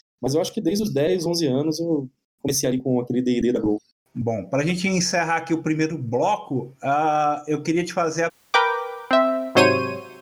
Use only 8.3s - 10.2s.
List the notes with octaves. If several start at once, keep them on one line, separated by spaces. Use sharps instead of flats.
A#4 B4 G5 D6
C4 E5
G#2 C3 F#3 C5 C#5 D#7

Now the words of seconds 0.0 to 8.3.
mas eu acho que desde os 10, 11 anos eu comecei ali com aquele D&D da Gol. Bom, para a gente encerrar aqui o primeiro bloco, uh, eu queria te fazer a